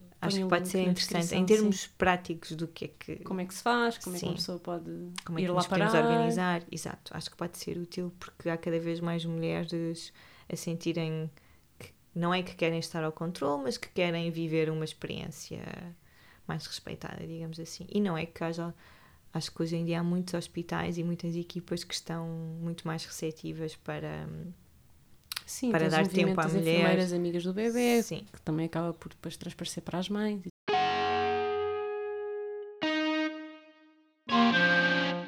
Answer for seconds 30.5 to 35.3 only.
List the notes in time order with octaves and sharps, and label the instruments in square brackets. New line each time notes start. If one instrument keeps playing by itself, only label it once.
[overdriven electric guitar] G#4 F#5
D#4
[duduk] A#3 [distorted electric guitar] G4 C#5 [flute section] C6
[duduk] F3 [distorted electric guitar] C#4 D4 [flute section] G6